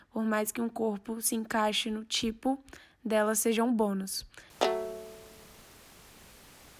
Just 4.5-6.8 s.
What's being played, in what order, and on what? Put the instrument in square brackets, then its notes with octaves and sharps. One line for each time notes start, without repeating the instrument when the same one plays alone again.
[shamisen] F3 F#3 A3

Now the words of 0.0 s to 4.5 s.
por mais que um corpo se encaixe no tipo dela seja um bônus.